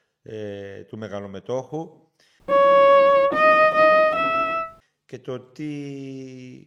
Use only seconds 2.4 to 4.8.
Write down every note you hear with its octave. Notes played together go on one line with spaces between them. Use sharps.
C#5
D#5
D#5
E5